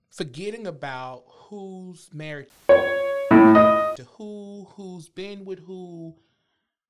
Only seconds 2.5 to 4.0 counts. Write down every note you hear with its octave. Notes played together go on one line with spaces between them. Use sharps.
C#5
A2
D#5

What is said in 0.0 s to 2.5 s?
Forgetting about who's married